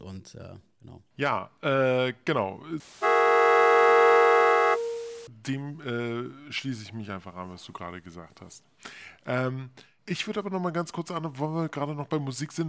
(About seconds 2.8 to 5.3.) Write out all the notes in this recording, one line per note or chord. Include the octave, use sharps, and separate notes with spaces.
F#4 G#4 A#4 E5